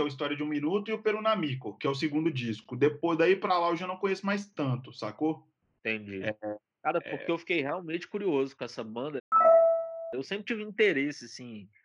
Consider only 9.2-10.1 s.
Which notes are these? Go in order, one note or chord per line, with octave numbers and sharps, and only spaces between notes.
E5 F5 A#5 E6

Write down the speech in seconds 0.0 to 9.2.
é o História de um Minuto, e o Perunamico, que é o segundo disco. Depois daí para lá eu já não conheço mais tanto, sacou? Entendi. É, Cara, porque eu fiquei realmente curioso com essa banda.